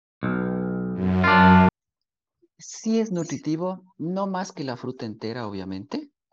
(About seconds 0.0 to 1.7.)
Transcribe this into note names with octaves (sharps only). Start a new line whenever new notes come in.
B1
F#2
D4 F4